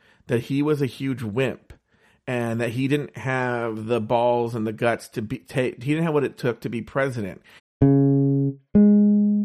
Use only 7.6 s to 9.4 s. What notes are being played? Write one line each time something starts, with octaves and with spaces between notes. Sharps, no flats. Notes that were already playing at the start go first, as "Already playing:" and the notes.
C#3
G#3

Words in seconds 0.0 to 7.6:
that he was a huge wimp. And that he didn't have the balls and the guts to be take he didn't have what it took to be president.